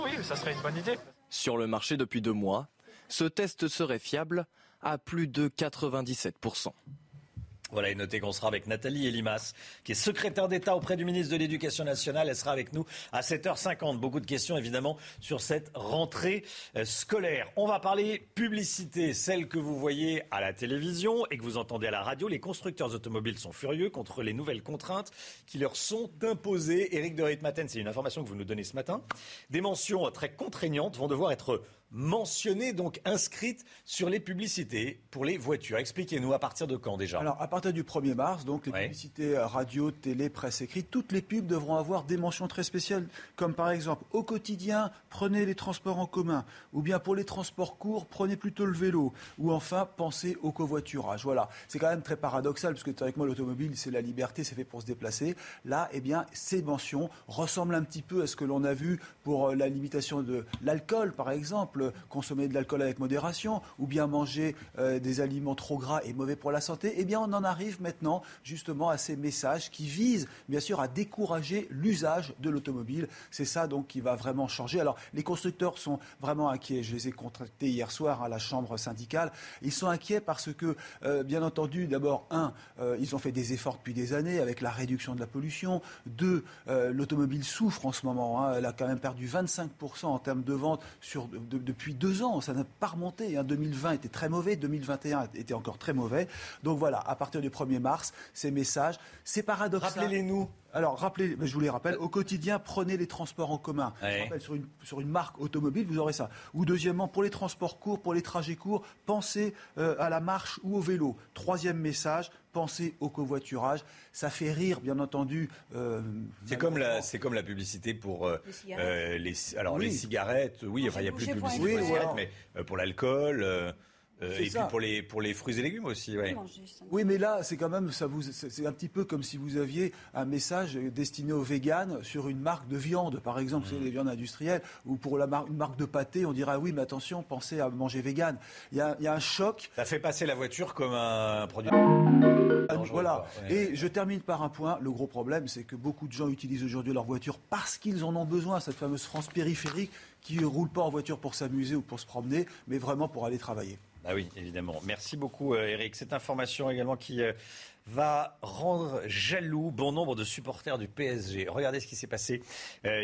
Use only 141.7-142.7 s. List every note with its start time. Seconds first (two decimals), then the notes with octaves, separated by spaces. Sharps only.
141.71 G#3 C4 D4 F4 A#4 D#5
141.86 D#3
142.06 B3 C#4
142.22 F4 F#4 A#4 D#5
142.37 F#4 G4
142.50 A#4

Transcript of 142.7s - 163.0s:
dangereux. Voilà. Et je termine par un point. Le gros problème, c'est que beaucoup de gens utilisent aujourd'hui leur voiture parce qu'ils en ont besoin, cette fameuse France périphérique qui ne roule pas en voiture pour s'amuser ou pour se promener, mais vraiment pour aller travailler. Ah oui, évidemment. Merci beaucoup, euh, Eric. Cette information également qui euh, va rendre jaloux bon nombre de supporters du PSG. Regardez ce qui s'est passé euh,